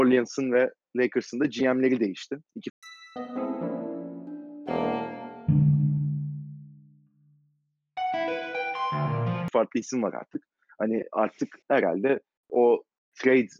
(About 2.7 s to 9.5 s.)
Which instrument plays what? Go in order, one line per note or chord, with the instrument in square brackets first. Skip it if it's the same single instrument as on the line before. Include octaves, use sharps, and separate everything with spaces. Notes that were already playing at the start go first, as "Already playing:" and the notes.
[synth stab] E6 B6
B3 D#5
G#3 B3 C4 E4 G#4 A4
F3 A#3 C#4 D4 E4
[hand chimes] D4
[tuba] E1 [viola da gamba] A#3 [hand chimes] F#5 A5
[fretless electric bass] D3 G#3 D4
[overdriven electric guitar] F#5
E4
B4
G5
C6
D2
A#2
F3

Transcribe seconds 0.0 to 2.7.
Orleans'ın ve Lakers'ın da GM'leri değişti. İki